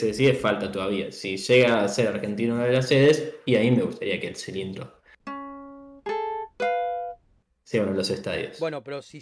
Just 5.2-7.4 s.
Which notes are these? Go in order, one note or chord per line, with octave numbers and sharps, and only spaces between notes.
C#4
G#4 A4
B4 F5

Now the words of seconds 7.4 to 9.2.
sea uno de los estadios. Bueno, pero si